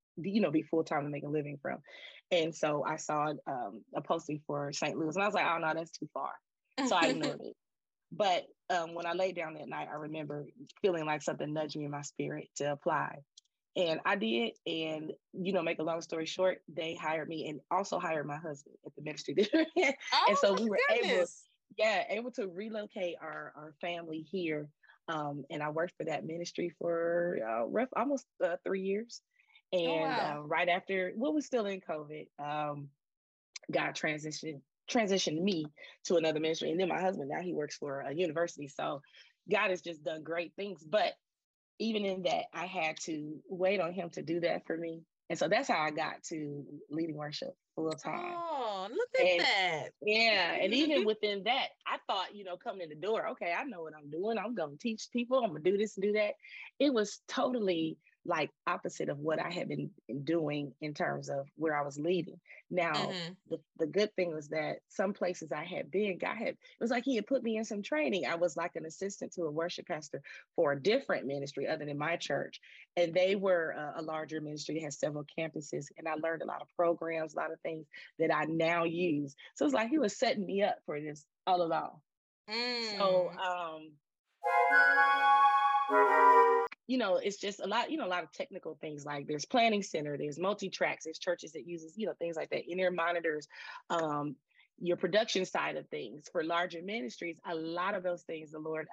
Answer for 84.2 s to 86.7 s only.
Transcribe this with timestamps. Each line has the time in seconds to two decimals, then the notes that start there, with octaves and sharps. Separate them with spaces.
84.44 B4 C5 F5 G#5
84.71 C#4 F#6 G#6
84.96 G#5 C#6
85.89 C#4 G#4 B4 D#5
86.05 G4 A#4 B5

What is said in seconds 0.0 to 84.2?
you know be full-time and make a living from. And so I saw um, a posting for St. Louis, and I was like, oh no, that's too far. So I ignored it. But um, when I laid down that night, I remember feeling like something nudged me in my spirit to apply. And I did. And, you know, make a long story short, they hired me and also hired my husband at the ministry. oh, and so we were goodness. able, yeah, able to relocate our, our family here. Um, and I worked for that ministry for uh, rough, almost uh, three years. Oh, and oh, wow. uh, right after, well, was still in COVID, um, God transitioned transitioned me to another ministry. And then my husband, now he works for a university. So God has just done great things. But even in that, I had to wait on him to do that for me. And so that's how I got to leading worship full time. Oh, look at and, that. Yeah. And even within that, I thought, you know, coming in the door, okay, I know what I'm doing. I'm going to teach people. I'm going to do this and do that. It was totally like opposite of what I had been doing in terms of where I was leading. Now, mm-hmm. the, the good thing was that some places I had been, God had, it was like He had put me in some training. I was like an assistant to a worship pastor for a different ministry other than my church. And they were a, a larger ministry, they had several campuses. And I learned a lot of programs, a lot of things that I now use. So it's like He was setting me up for this all along. Mm. So, um,